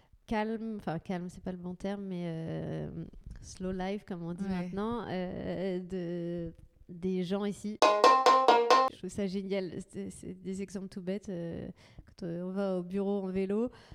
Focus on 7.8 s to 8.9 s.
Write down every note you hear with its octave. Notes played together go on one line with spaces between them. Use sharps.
G#3
C4
C4
A#3
C4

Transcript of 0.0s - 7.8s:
calme, enfin calme, c'est pas le bon terme, mais slow life, comme on dit maintenant, de des gens ici.